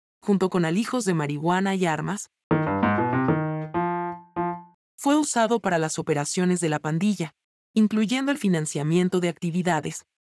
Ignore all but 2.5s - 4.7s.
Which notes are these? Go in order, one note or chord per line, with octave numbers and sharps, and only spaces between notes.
D#3
G2
G#2
B2
C3
D#3
F3
F3